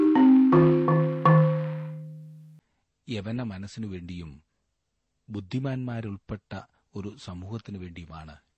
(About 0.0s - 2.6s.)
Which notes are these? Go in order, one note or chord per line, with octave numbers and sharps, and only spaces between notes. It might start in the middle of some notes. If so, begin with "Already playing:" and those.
Already playing: D#4 G4
C4
D#3 F4
D#3
D#3